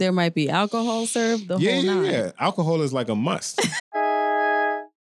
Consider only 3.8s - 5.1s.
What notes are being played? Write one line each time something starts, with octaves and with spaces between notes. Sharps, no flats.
D#4 G#4 E5 G#5